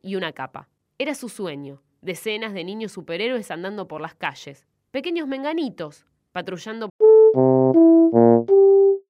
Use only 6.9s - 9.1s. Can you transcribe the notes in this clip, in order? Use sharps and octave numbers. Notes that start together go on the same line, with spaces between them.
A4
C3
E4
A#2
G4